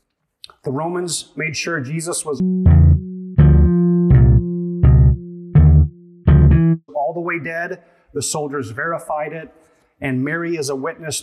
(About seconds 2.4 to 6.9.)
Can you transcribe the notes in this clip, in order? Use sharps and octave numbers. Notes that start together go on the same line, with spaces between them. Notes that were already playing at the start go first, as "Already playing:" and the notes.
Already playing: F#3
E2 C#3
D2 D3 F3
C2 A#2
C#2 B2
D#2 D3
D2 C#3 F3
E3